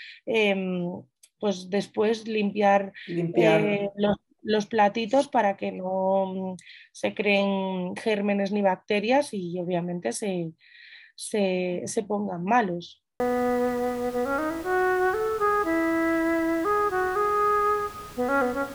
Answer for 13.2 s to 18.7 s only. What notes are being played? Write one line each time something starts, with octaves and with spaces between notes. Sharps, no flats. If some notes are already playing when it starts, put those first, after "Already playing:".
Already playing: B3
B3
C#4
D#4
E4
F#4
A4
G#4
E4
G#4
F#4
G#4
B3
C#4
B3
C#4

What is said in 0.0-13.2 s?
em, pues después limpiar, eh, los, los platitos para que no se creen gérmenes ni bacterias y obviamente se, se, pongan malos.